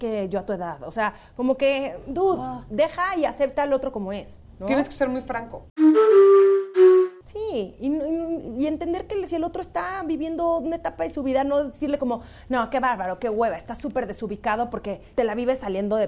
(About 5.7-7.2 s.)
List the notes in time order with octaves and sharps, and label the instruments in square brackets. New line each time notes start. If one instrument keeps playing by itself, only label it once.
[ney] D#4
A4
G4
F#4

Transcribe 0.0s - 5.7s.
que yo a tu edad, o sea, como que, dude, deja y acepta al otro como es, ¿no? Tienes que ser muy franco.